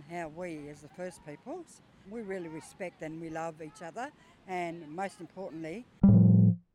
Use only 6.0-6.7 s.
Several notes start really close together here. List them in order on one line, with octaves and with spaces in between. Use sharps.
G3 A2 F3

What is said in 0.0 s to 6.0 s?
how we, as the First Peoples, we really respect and we love each other, and most importantly,